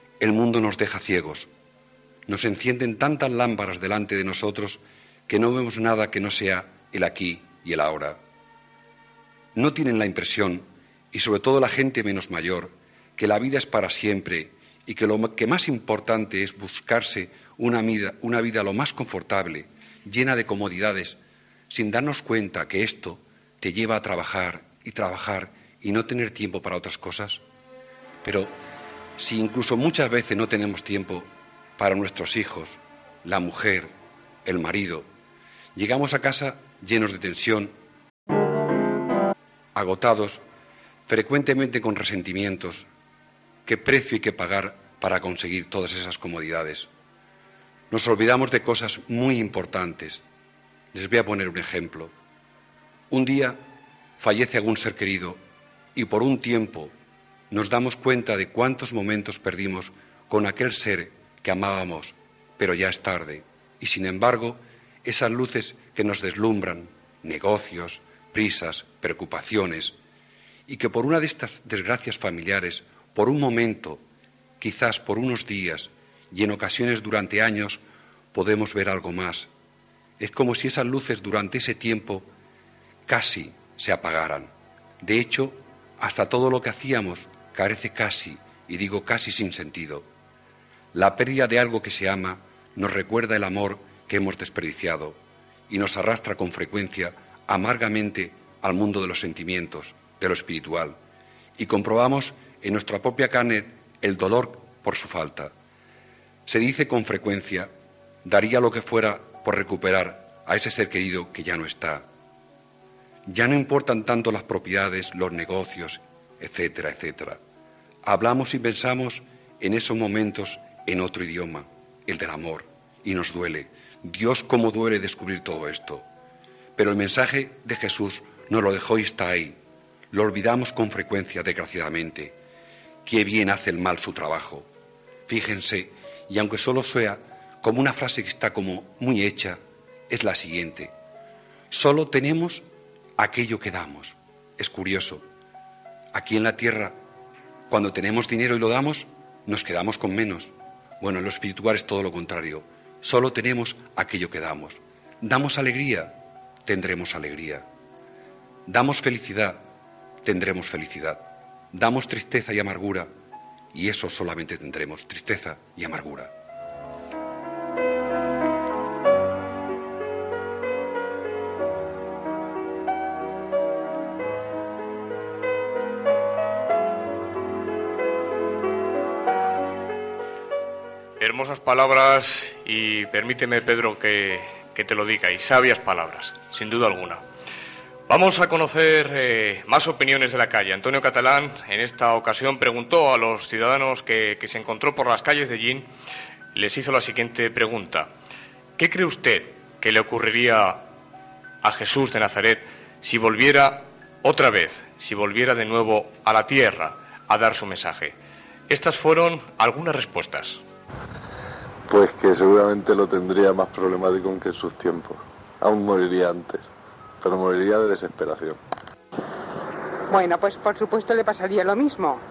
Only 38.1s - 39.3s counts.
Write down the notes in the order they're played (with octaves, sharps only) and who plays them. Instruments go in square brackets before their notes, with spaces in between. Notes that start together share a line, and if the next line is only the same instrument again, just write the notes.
[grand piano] D3 F#3 A#3 D4 G4 [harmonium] G#3
[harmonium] A3
[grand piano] F3 A3 C4 [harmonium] G#3
[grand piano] F3 G#3 B3 E4 [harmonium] G3